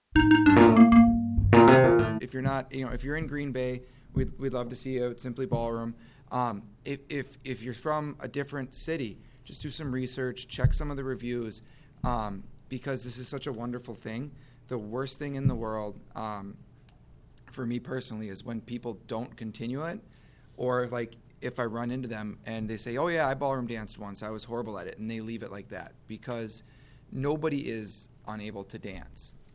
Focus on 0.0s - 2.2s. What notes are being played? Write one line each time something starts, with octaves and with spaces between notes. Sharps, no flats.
A2 D#4
D#4
G2 D4
A#2
A2
A#3
G2 A#3
G2
G2 D#3
A#2 D3
C3 D#3
A#2
A2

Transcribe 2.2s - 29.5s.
If you're not, you know, if you're in Green Bay, we'd, we'd love to see you at Simply Ballroom. Um, if, if, if you're from a different city, just do some research, check some of the reviews, um, because this is such a wonderful thing. The worst thing in the world, um, for me personally, is when people don't continue it, or like if I run into them and they say, "Oh yeah, I ballroom danced once. I was horrible at it," and they leave it like that because nobody is unable to dance.